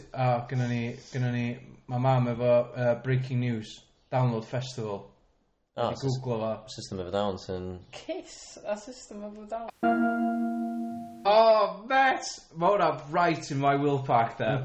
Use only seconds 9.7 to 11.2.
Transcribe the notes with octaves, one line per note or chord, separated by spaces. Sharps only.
A#3 E4 F5 F6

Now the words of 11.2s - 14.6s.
Oh, met! Mae hwnna right in my will pack there.